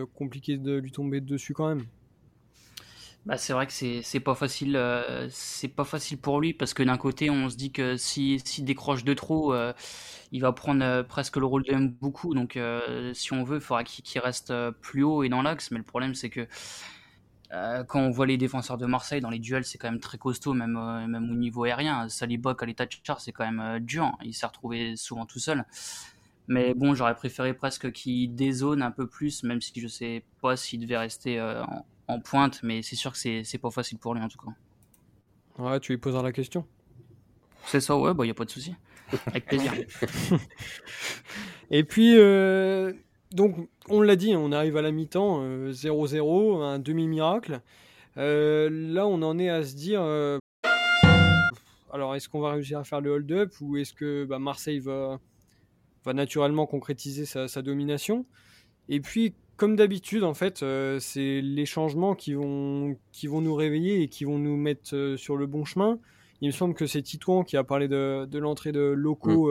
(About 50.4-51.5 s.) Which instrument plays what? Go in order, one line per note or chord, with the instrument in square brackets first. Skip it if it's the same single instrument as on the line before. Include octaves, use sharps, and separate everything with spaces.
[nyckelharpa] F5
[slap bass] G#1 F#2 E3